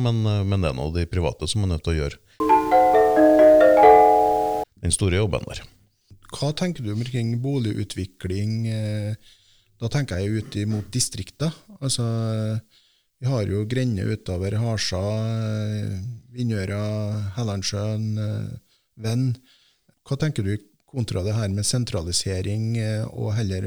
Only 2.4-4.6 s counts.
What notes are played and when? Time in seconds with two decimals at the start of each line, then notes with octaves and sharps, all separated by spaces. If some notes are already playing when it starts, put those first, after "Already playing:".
Already playing: D#4 A4 C6
2.49 F#4 A5
2.72 C5 F#5
2.93 A4 E5
3.16 D#4 D#5
3.39 F#4 D#5
3.61 C5 E5
3.77 G#5
3.83 A4 F#5